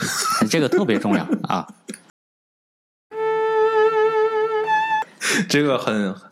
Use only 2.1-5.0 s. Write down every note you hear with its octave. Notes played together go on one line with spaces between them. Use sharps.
A4
A5